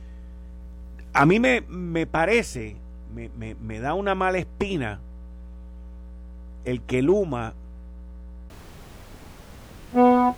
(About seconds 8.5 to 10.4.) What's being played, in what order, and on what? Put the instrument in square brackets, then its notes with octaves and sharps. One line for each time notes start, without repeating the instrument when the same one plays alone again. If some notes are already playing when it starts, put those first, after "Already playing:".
[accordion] B3